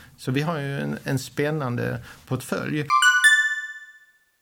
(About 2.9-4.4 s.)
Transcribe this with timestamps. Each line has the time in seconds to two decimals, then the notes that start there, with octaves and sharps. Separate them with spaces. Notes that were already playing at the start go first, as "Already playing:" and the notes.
Already playing: C6 D6
3.02 F#6
3.24 A6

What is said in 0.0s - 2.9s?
Så vi har ju en, en spännande portfölj.